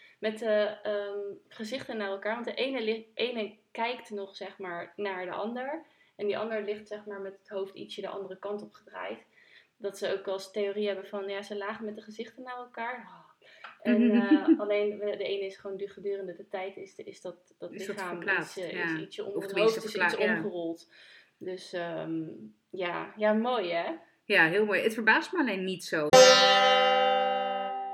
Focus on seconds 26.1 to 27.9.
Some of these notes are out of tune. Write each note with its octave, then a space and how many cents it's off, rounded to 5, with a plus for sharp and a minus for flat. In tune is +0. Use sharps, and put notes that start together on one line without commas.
G3 +0 C4 -45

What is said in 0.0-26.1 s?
Met de ehm, gezichten naar elkaar. Want de ene, ene kijkt nog, zeg maar, naar de ander. En die ander ligt, zeg maar, met het hoofd ietsje de andere kant op gedraaid. Dat ze ook als theorie hebben van, ja, ze lagen met de gezichten naar elkaar. Oh. En eh, alleen de ene is gewoon du- gedurende de tijd is, is dat, dat Is lichaam eh, ja. is ietsje om, het hoofd is iets ja. omgerold. Dus ehm, ja. ja, mooi hè? ja, heel mooi. Het verbaast me alleen niet zo.